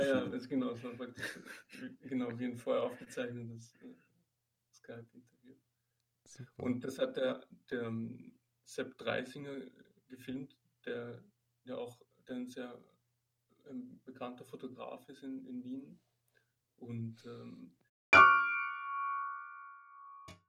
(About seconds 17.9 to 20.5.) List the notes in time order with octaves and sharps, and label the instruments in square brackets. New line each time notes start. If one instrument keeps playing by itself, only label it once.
[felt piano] C#6 D6 F6 F#6 D7